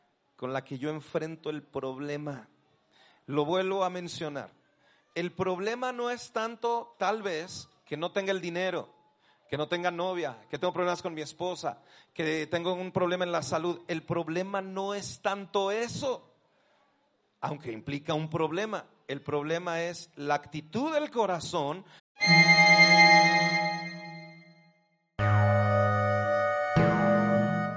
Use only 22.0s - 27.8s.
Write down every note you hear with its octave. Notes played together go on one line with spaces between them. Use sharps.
E3 F3 D#5 G#5 C7
G#2 D5 D#5 F#5
A#2 E3 G#3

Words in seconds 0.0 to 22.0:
con la que yo enfrento el problema. Lo vuelvo a mencionar. El problema no es tanto, tal vez, que no tenga el dinero, que no tenga novia, que tengo problemas con mi esposa, que tengo un problema en la salud. El problema no es tanto eso, aunque implica un problema. El problema es la actitud del corazón